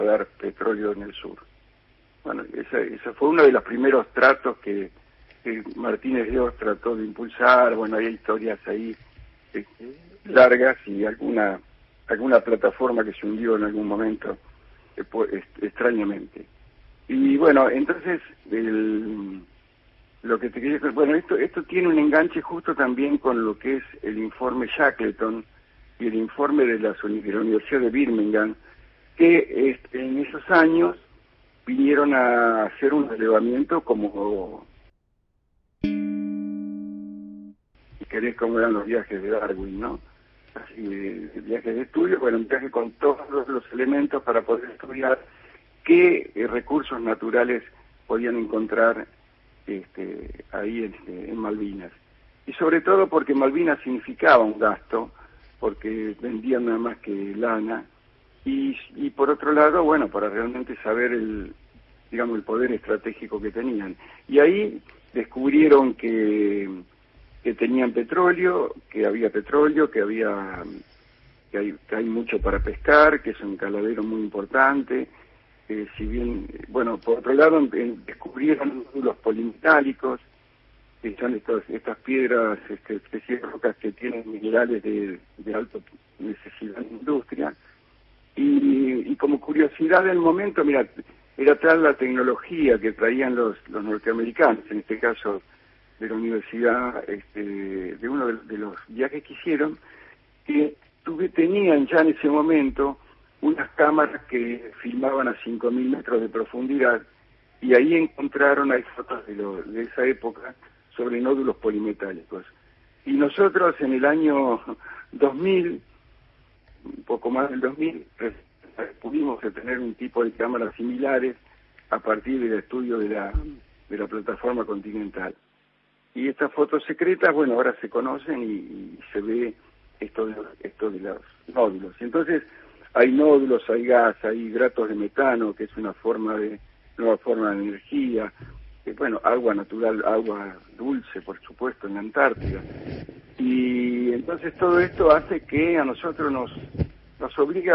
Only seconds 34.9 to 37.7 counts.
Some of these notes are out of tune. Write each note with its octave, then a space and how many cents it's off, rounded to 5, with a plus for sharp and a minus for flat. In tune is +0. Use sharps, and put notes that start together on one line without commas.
G#3 +0 D4 +0